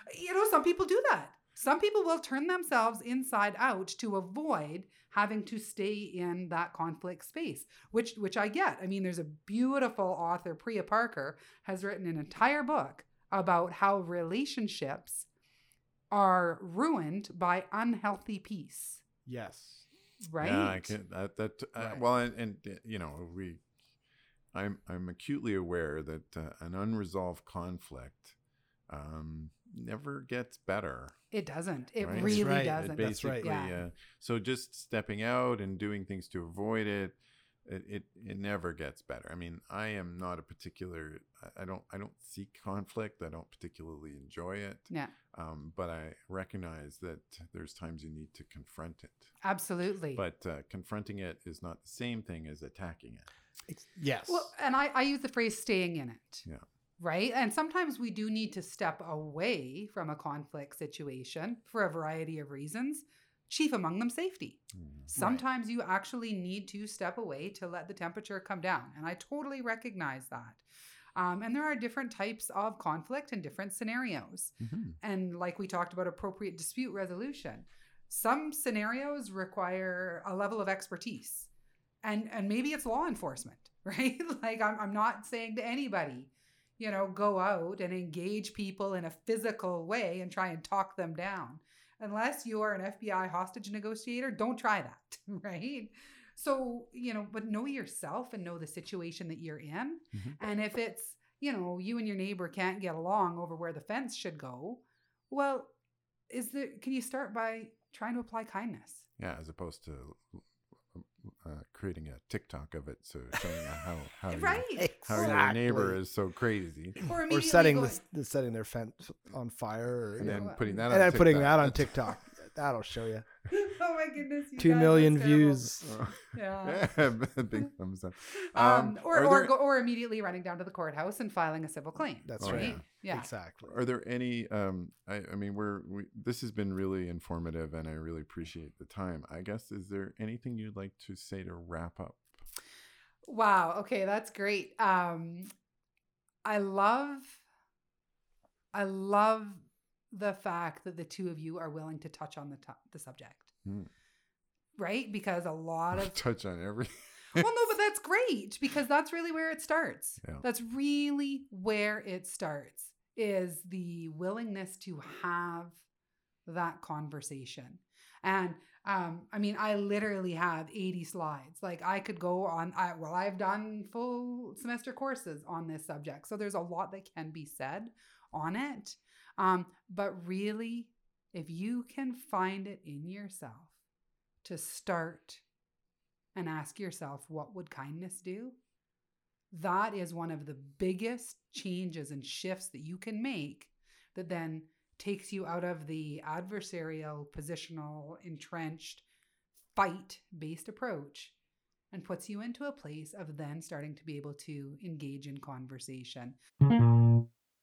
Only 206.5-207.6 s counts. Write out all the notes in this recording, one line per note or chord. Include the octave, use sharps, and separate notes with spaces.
C#3
A#3
A#2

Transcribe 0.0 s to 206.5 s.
You know, some people do that. Some people will turn themselves inside out to avoid having to stay in that conflict space, which which I get. I mean, there's a beautiful author, Priya Parker, has written an entire book about how relationships are ruined by unhealthy peace. yes Right? Yeah, I can. That, that uh, Right. well, and, and uh, you know, we, I'm I'm acutely aware that uh, an unresolved conflict um, never gets better. It doesn't. It Right. That's really right. It doesn't. It That's right. basically, Yeah. uh, so just stepping out and doing things to avoid it, it, it, it never gets better. I mean, I am not a particular. I- I don't. I don't seek conflict. I don't particularly enjoy it. Yeah, Um, but I recognize that there's times you need to confront it. absolutely. But uh, confronting it is not the same thing as attacking it. Ex- yes well, and I, I use the phrase staying in it. Yeah. Right. And sometimes we do need to step away from a conflict situation for a variety of reasons, chief among them safety. Sometimes you actually need to step away to let the temperature come down. And I totally recognize that. Um, and there are different types of conflict and different scenarios. Mhm. And like we talked about appropriate dispute resolution, some scenarios require a level of expertise. And and maybe it's law enforcement, right? like I'm I'm not saying to anybody, you know, go out and engage people in a physical way and try and talk them down. Unless you are an FBI hostage negotiator, don't try that, right? So, you know, but know yourself and know the situation that you're in. Mhm. And if it's, you know, you and your neighbor can't get along over where the fence should go, well, is the can you start by trying to apply kindness? Yeah, as opposed to uh, creating a TikTok of it, so showing how how, Right. your, how your neighbor is so crazy, Or, or setting go- this, the setting their fence on fire, or, and then know, putting that and on then putting that on TikTok. That'll show you oh my goodness. you two guys, million that's terrible. views. Yeah. Big thumbs up. Um, or or, there- go, or immediately running down to the courthouse and filing a civil claim. That's Oh, right. yeah. Yeah. Exactly. Are there any? Um, I, I mean, we're we, this has been really informative, and I really appreciate the time. I guess is there anything you'd like to say to wrap up? Wow. Okay, that's great. Um, I love, I love the fact that the two of you are willing to touch on the to- the subject, Hmm. right? Because a lot of Touch on every. well, no, but that's great because that's really where it starts. Yeah. That's really where it starts is the willingness to have that conversation. And um, I mean, I literally have 80 slides. Like I could go on, I, well, I've done full semester courses on this subject. So there's a lot that can be said on it. Um, but really, if you can find it in yourself to start and ask yourself, what would kindness do? That is one of the biggest changes and shifts that you can make that then takes you out of the adversarial, positional, entrenched, fight based approach and puts you into a place of then starting to be able to engage in conversation.